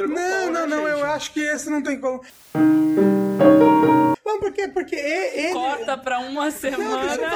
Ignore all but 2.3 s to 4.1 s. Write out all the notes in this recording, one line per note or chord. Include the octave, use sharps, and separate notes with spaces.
D#3
G3
D#3 C#5
A#4
D#3 A#4